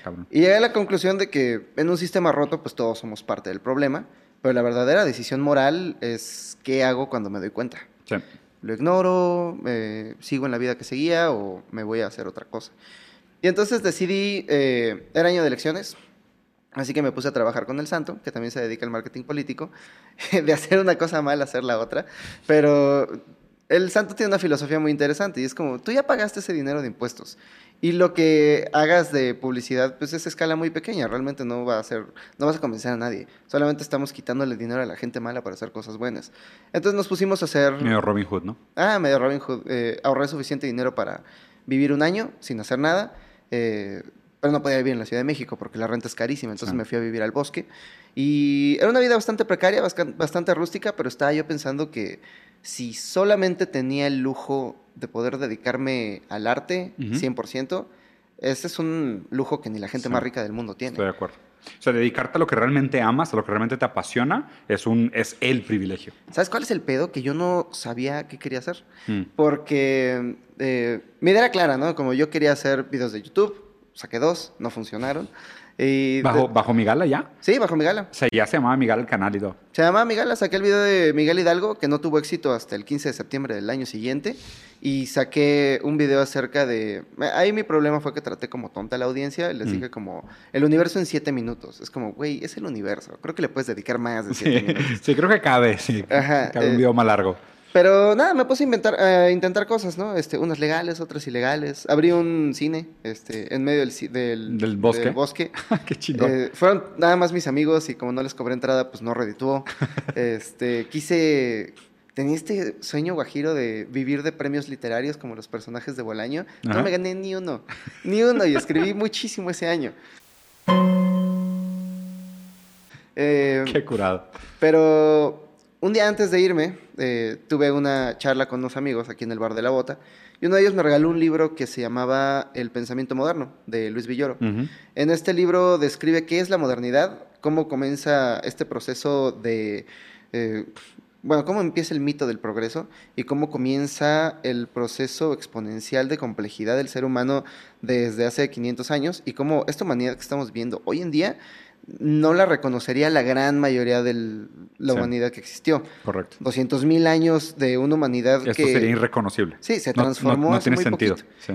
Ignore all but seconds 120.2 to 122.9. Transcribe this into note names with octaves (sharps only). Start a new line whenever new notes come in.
F#3 C5 C6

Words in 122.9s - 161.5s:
Eh, Qué curado. Pero un día antes de irme, eh, tuve una charla con unos amigos aquí en el bar de la bota y uno de ellos me regaló un libro que se llamaba El pensamiento moderno, de Luis Villoro. En este libro describe qué es la modernidad, cómo comienza este proceso de... eh, bueno, cómo empieza el mito del progreso y cómo comienza el proceso exponencial de complejidad del ser humano desde hace 500 años y cómo esta humanidad que estamos viendo hoy en día no la reconocería la gran mayoría de la Sí. humanidad que existió. Correcto. 200 mil años de una humanidad Esto que... sería irreconocible. Sí, se No- transformó. No, no hace tiene muy sentido. Sí.